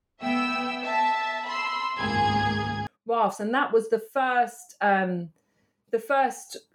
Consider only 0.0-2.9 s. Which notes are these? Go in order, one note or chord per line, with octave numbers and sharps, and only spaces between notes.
B3 E5 G5 E6
E5 A5
B5 C6 E6
G#1 C#2 A#3 G#4 G#6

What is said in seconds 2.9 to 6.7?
rafts, and that was the first um, the first